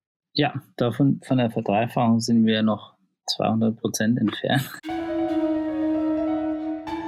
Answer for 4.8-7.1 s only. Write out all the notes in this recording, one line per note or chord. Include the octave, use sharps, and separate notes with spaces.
D#4
E4 F#5
E5
D#5
F#5
D#4 E5
D#5
D#5
C#5
D#5
E5
D#5
E5
F#5
E4 A5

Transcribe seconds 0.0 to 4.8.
Ja, davon von der Verdreifachung sind wir noch 200 Prozent entfernt.